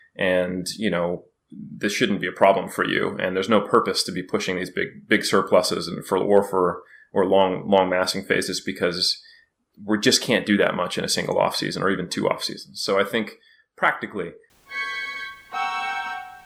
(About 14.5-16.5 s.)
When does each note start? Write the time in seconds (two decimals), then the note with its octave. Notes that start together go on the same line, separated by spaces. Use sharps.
14.70 C#6 G6 G#6 B6 C#7
15.53 F#5 G5 A#5 C#6 E6 G6